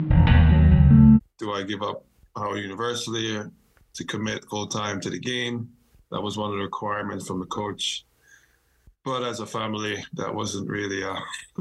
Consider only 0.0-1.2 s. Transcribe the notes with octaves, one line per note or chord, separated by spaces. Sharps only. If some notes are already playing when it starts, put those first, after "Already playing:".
Already playing: D#3
E1
D#2
F#3
C#2
A3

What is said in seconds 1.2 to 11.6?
do I give up Howard University to commit full time to the game? That was one of the requirements from the coach. But as a family, that wasn't really a,